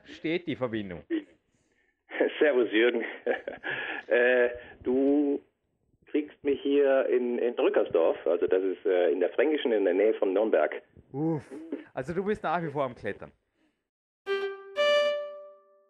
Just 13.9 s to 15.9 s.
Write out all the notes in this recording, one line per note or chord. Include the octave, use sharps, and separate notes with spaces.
G4
D5